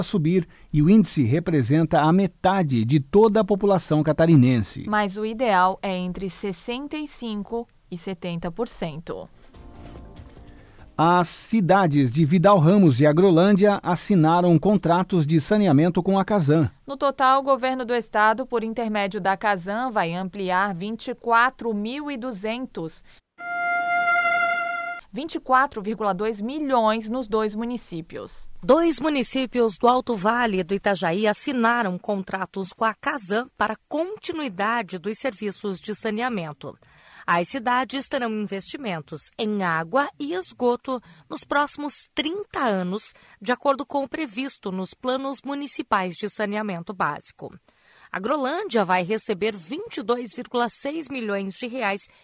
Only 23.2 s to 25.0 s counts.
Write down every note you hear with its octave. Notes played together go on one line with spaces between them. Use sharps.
F5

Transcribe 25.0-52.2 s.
24,2 milhões nos dois municípios. Dois municípios do Alto Vale e do Itajaí assinaram contratos com a Casan para continuidade dos serviços de saneamento. As cidades terão investimentos em água e esgoto nos próximos 30 anos, de acordo com o previsto nos planos municipais de saneamento básico. A Grolândia vai receber 22,6 milhões de reais